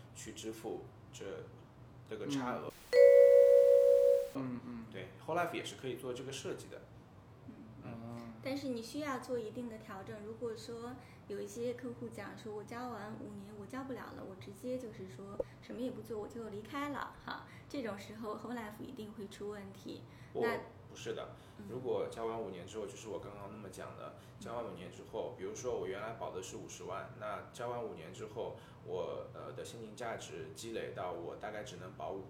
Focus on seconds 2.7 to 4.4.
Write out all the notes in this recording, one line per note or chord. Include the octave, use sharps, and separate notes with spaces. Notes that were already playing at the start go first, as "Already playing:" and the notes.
B4 C#5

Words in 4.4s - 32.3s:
嗯嗯对，Whole Life 也是可以做这个设计的。嗯但是你需要做一定的调整。如果说 有一些客户讲说，我交完五年我交不了了，我直接就是说什么也不做我就离开了哈，这种时候 Whole Life 一定会出问题。那，不是的。如果交完五年之后，就是我刚刚那么讲的，交完五年之后，比如说我原来保的是五十万，那交完五年之后，我呃的现金价值积累到我大概只能保